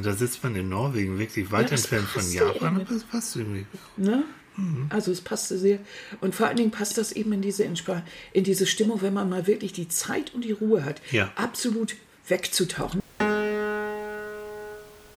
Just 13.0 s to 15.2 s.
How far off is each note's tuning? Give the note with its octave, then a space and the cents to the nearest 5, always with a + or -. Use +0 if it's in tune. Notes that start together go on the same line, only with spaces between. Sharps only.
G#3 +20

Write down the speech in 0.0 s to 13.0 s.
Da sitzt man in Norwegen wirklich weit ja, entfernt von Japan, aber das passt irgendwie. Ne? Mhm. Also es passte sehr. Und vor allen Dingen passt das eben in diese, in diese Stimmung, wenn man mal wirklich die Zeit und die Ruhe hat. Ja. Absolut wegzutauchen.